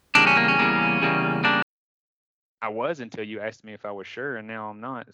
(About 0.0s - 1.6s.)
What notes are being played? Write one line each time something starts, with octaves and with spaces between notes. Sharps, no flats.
E2 C#3 G3 A#3 D4
C#4
A#3
C#4
E2 C#3 G3 A#3
E2 C#3 G3 A#3
C#3 G3 A#3 D4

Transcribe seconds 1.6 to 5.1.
I was until you asked me if I was sure, and now I'm not.